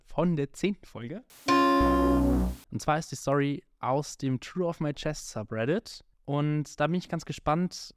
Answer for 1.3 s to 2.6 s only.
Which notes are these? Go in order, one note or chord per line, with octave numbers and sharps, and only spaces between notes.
C#4 F4
B1